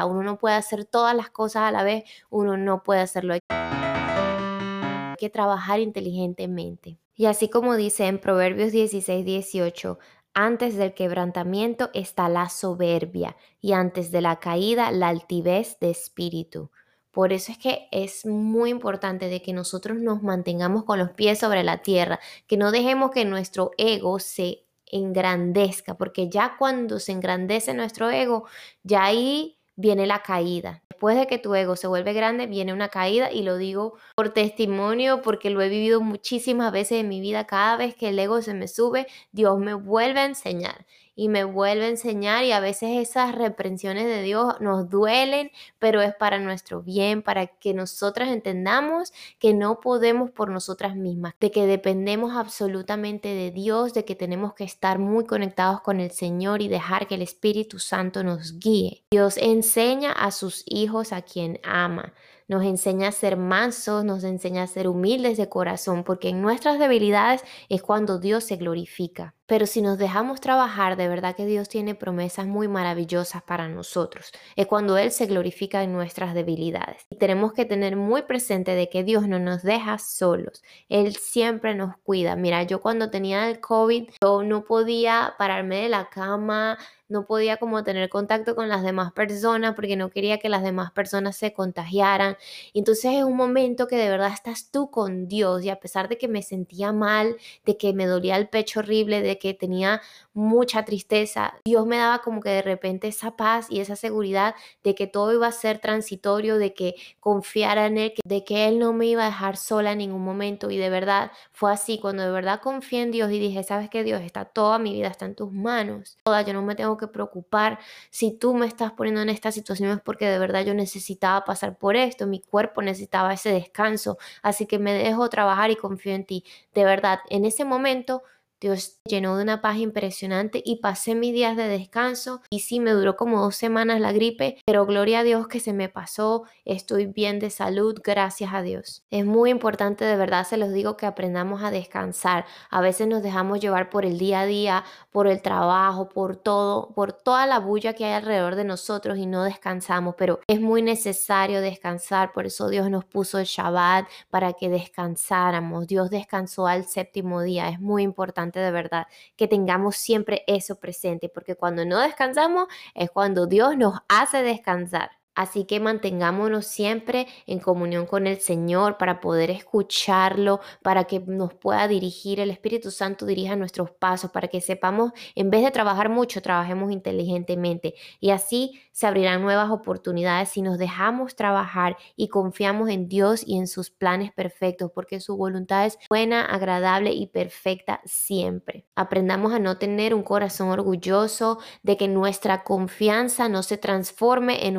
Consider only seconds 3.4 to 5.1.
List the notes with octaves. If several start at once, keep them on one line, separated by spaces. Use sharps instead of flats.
E2 E5
C#3
E5
E2
E5
G3 D5
G3
G3
C#3